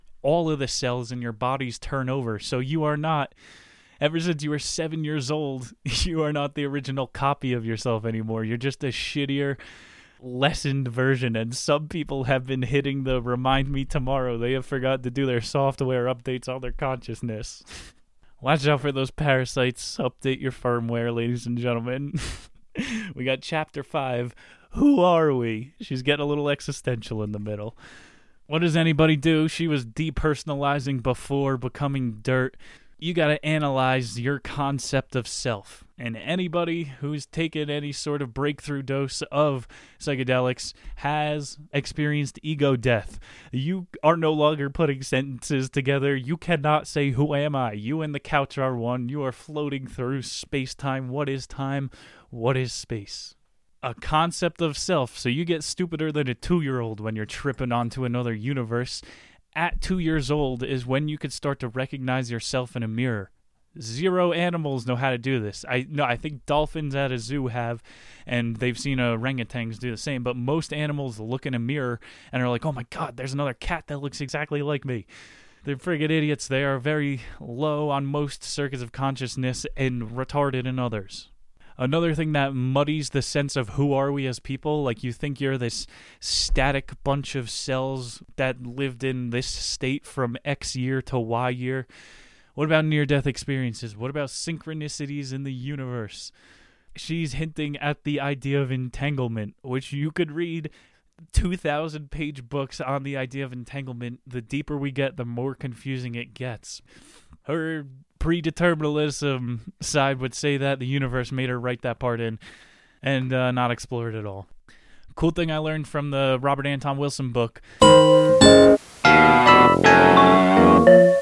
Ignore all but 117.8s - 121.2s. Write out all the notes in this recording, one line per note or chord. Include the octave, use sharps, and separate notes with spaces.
D#3 C5 B5
F#1 C#4 G#4 D#5 A5
D#2 B2 F5
F1 D5 B5 E6
F#2 A4 G#5
C#6
E2 A#3
F3 C#5